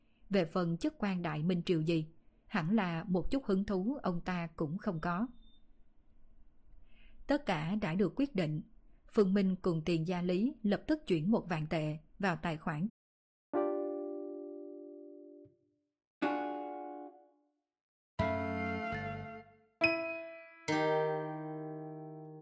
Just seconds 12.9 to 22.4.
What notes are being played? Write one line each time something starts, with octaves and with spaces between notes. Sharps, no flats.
D4 F4 G4 D5
D4 F4 F#4 G#4
F#2 F#3 A3 C#4 E5 F5 B5
G1 A4 A6
E4 D#7
D#3 G4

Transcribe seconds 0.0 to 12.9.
Về phần chức quan đại minh triều gì, hẳn là một chút hứng thú ông ta cũng không có. Tất cả đã được quyết định. Phương Minh cùng tiền gia lý lập tức chuyển một vạn tệ vào tài khoản